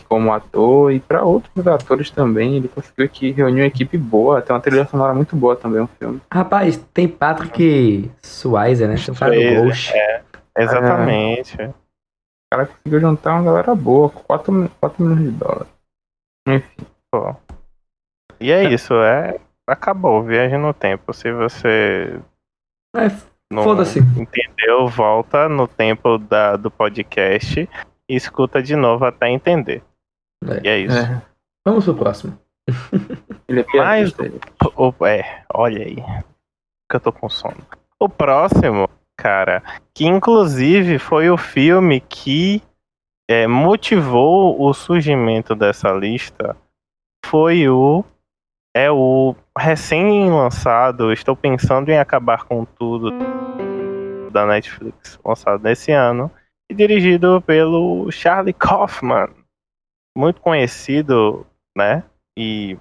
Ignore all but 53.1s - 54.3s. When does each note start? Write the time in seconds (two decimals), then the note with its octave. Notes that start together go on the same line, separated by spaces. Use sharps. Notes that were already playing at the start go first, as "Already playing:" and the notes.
Already playing: B3
53.20 C4
53.59 G3
53.79 G3